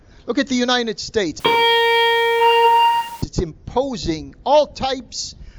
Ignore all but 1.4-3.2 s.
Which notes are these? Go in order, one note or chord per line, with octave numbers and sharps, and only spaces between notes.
A#4
A#5